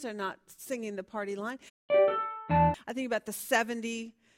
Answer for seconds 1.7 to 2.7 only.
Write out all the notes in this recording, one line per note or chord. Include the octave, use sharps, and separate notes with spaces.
G4 D5
A4
E2 D4 A5